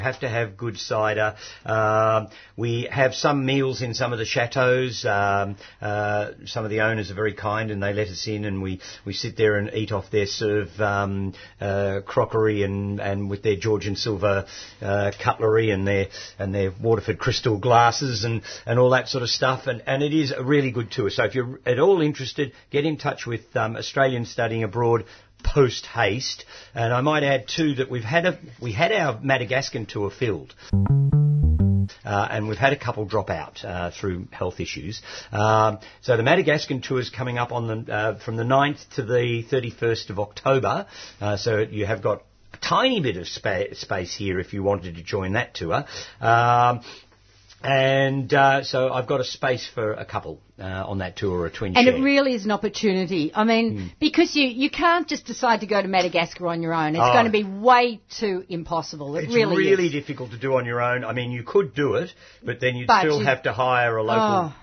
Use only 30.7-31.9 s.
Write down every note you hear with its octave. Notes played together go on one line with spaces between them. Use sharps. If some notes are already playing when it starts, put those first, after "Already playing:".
G2
C#3
D3
D#2
G2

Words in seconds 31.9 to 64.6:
uh, and we've had a couple drop out uh, through health issues. Um, so the Madagascan tour is coming up on the uh, from the 9th to the 31st of October. Uh, so you have got a tiny bit of spa- space here if you wanted to join that tour. Um, and uh, so I've got a space for a couple uh, on that tour, or a twin And share. it really is an opportunity. I mean, Hmm. because you, you can't just decide to go to Madagascar on your own. It's Oh. going to be way too impossible. It It's really, really is. difficult to do on your own. I mean, you could do it, but then you'd But still you- have to hire a local Oh.